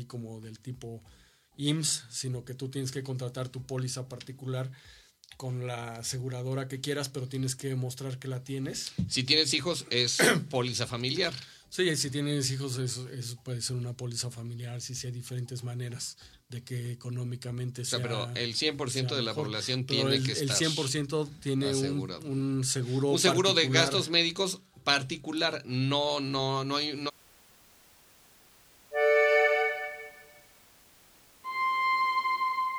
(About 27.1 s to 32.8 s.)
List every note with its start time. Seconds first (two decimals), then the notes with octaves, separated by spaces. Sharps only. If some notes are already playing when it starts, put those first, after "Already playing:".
28.93 A4 D5 F#5
31.48 C6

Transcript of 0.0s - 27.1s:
como del tipo IMSS, sino que tú tienes que contratar tu póliza particular con la aseguradora que quieras, pero tienes que mostrar que la tienes. Si tienes hijos, es póliza familiar. Sí, si tienes hijos, eso, eso puede ser una póliza familiar, sí hay diferentes maneras de que económicamente O sea, sea. pero el 100% sea de la población tiene el, que el estar 100% tiene un, asegurado. un seguro. un seguro de particular. gastos médicos particular. No, no, no hay, no